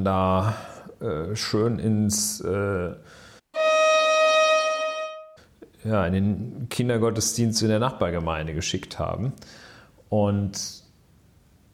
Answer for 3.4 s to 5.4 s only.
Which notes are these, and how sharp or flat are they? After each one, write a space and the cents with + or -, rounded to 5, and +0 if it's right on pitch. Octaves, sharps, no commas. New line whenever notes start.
D#5 +15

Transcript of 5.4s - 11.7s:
ja, in den Kindergottesdienst in der Nachbargemeinde geschickt haben. Und